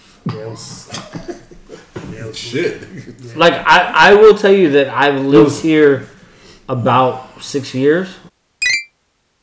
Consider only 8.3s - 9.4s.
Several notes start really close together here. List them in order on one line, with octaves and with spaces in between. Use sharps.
D#7 B6 C7 D7